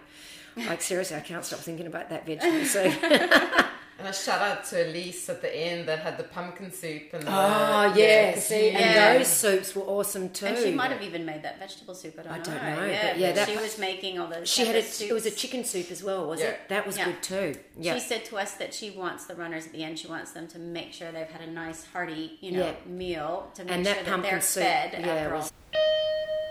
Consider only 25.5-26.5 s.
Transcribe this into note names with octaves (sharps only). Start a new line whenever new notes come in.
D#5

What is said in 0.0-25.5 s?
Like seriously, I can't stop thinking about that vegetable soup. And a shout out to Elise at the end that had the pumpkin soup and the, oh yeah, 'cause see, you- and Yeah. those soups were awesome too. and she might have even made that vegetable soup. I don't, I don't know, Yeah, but yeah, but that- she was making all those. She had a, separate it was a chicken soup as well, was Yeah. it? That was Yeah. good too. Yeah. She said to us that she wants the runners at the end. She wants them to make sure they've had a nice hearty, you know, Yeah. meal to make and sure that that pumpkin they're soup, fed yeah, after was, all